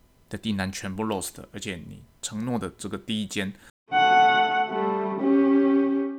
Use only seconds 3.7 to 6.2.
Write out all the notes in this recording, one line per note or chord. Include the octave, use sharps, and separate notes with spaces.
A3 F#5
G3 A3
C#4 G4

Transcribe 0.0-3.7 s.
的订单全部 lost，而且你承诺的这个第一间，